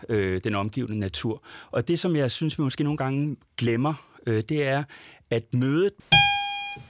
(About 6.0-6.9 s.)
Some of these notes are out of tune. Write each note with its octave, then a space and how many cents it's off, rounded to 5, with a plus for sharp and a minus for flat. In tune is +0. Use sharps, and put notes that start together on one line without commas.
G#5 -45